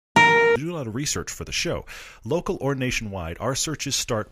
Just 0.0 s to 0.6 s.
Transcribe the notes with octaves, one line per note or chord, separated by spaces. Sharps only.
A#4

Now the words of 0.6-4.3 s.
we do a lot of research for the show. Local or nationwide, our searches start